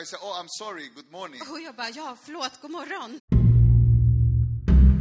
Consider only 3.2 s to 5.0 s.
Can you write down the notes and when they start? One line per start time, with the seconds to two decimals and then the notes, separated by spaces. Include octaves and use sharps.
3.32 D1 A#1
4.68 C2 D#3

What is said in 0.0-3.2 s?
I said, "Oh, I'm sorry. Good morning." Och jag bara, ja, förlåt, god morgon.